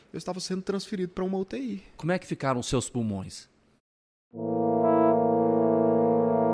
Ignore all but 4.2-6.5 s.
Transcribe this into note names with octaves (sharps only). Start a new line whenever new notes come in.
A2 E3 A#3
E4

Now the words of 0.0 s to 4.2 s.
eu estava sendo transferido para uma UTI. Como é que ficaram os seus pulmões?